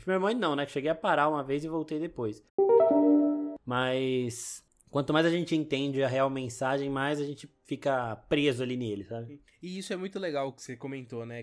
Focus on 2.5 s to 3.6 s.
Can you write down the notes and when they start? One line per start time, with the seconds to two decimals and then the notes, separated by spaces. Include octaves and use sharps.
2.58 G4
2.69 A#4
2.80 E5
2.91 D4